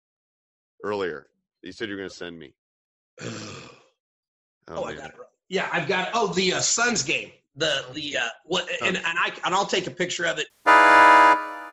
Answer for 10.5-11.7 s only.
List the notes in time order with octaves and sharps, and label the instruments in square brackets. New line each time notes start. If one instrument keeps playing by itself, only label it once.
[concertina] D#4 E4 G#4 B4 D5 F5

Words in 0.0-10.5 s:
earlier? You said you were going to send me. Oh, I got it. right. Yeah, I've got. Oh, the uh, Suns game. The the uh, what? And, and I and I'll take a picture of it.